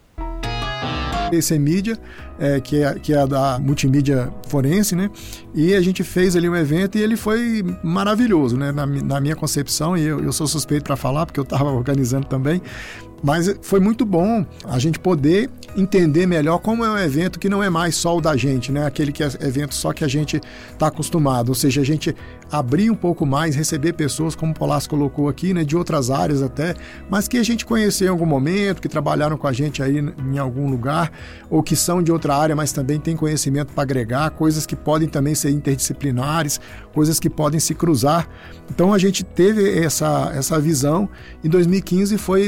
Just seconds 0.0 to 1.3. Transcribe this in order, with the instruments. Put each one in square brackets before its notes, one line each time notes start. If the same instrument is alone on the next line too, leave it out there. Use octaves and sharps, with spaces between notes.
[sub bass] E1 [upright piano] E4 A#5
[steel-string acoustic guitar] A#2 [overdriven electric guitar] G#4
[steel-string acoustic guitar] C3 [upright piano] D6 G#6
[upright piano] D#2 B2 [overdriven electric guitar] D3
[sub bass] C2
[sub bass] G1 [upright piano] G#2 C#6 [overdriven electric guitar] E3 F4 [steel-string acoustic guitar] F5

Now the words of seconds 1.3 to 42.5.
a IC Media, é, que, é, que é da multimídia forense, né? E a gente fez ali um evento e ele foi maravilhoso, né? Na, na minha concepção, e eu, eu sou suspeito para falar, porque eu estava organizando também. Mas foi muito bom a gente poder entender melhor como é um evento que não é mais só o da gente, né? Aquele que é evento só que a gente está acostumado. Ou seja, a gente abrir um pouco mais, receber pessoas, como o Polasco colocou aqui, né? De outras áreas até, mas que a gente conheceu em algum momento, que trabalharam com a gente aí em algum lugar, ou que são de outra área, mas também têm conhecimento para agregar, coisas que podem também ser interdisciplinares, coisas que podem se cruzar. Então a gente teve essa, essa visão. Em 2015 foi